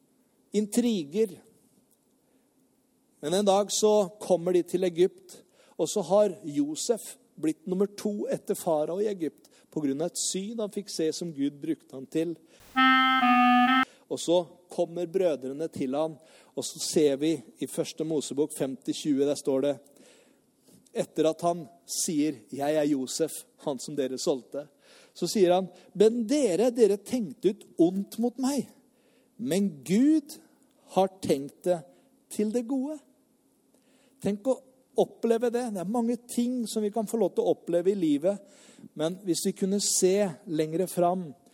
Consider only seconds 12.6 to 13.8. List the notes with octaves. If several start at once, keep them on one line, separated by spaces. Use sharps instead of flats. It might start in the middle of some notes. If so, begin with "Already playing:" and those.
C4
B3
C4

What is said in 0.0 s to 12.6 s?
intriger. Men en dag så kommer de til Egypt, og så har Josef blitt nummer to etter farao i Egypt pga. et syn han fikk se som Gud brukte han til.